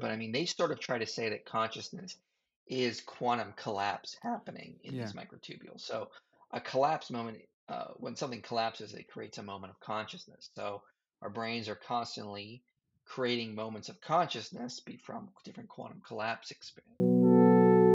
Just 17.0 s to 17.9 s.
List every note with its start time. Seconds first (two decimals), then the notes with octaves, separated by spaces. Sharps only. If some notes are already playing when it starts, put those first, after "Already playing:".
Already playing: B2 F#3 B3
17.22 F#4 A4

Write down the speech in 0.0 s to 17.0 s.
but I mean, they sort of try to say that consciousness is quantum collapse happening in Yeah, these microtubules. So a collapse moment, uh, when something collapses, it creates a moment of consciousness. So our brains are constantly creating moments of consciousness be from different quantum collapse